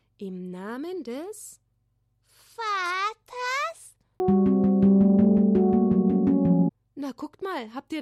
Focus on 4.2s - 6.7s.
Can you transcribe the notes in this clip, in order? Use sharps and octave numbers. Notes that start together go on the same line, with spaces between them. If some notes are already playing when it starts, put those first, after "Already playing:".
Already playing: F#4
G3
C4
G3
G3
A3
A3
A3
F#4
A#3
F#3
C#4
C#4
F3